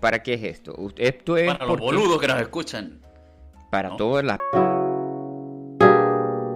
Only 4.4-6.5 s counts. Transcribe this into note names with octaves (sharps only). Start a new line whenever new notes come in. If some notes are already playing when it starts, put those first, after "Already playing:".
Already playing: C#5
C#3 F#3 B3 E4
B2 G3 A#3 D4 G#4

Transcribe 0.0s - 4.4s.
¿Para qué es esto? Esto es Para los boludos que nos escuchan. para ¿no? todas las